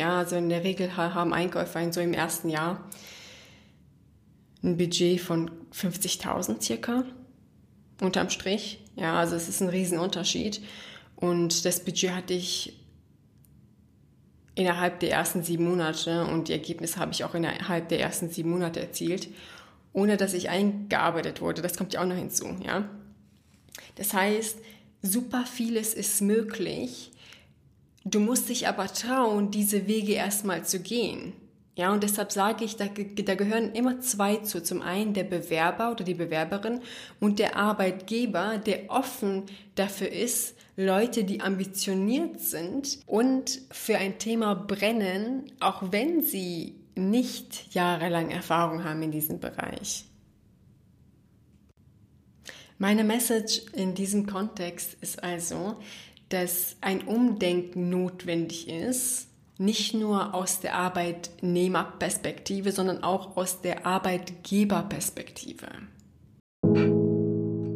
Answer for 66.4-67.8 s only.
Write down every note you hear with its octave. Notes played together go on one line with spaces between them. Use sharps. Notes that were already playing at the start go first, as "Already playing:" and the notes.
A2 E3 G#3